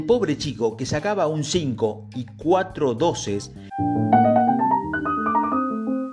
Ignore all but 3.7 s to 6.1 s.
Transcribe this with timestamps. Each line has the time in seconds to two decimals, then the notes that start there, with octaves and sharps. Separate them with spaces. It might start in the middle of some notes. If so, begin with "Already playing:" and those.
Already playing: G5
3.78 A#1
3.95 A2
4.13 A#3 F#5
4.24 D#5
4.30 A#3
4.36 F#5
4.47 C3 G5
4.59 A5
4.64 G3
4.71 A#5
4.83 D#2
4.93 F#6
4.99 D4
5.05 D#6
5.17 A3
5.26 D6
5.34 D4 A#5
5.43 D6
5.52 C4 D#6
5.70 A3
5.87 C4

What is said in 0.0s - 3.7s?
pobre chico que sacaba un 5 y 4 doces